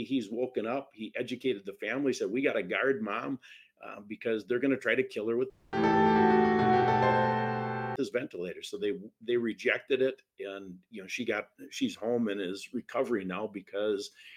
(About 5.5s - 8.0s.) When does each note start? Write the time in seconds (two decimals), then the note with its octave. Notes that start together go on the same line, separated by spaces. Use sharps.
5.73 A2 E3 A3 G4
5.84 A4
5.94 G4
6.06 G4
6.16 F#4
6.30 F#4
6.45 F#4
6.59 B2 A3 F#4
6.73 G4
6.88 A4
7.02 C5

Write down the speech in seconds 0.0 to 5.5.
he's woken up. He educated the family, said, "We got to guard mom uh, because they're going to try to kill her with